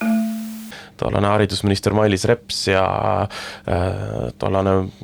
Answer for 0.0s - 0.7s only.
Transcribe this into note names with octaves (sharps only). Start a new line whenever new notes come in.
A3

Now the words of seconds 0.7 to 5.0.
tollane haridusminister Mailis Reps ja tollane